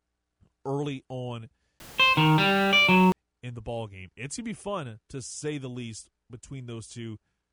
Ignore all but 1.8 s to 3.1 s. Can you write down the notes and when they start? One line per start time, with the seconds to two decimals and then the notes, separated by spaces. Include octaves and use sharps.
2.00 C5
2.17 D#3
2.38 G3
2.73 D5
2.89 F#3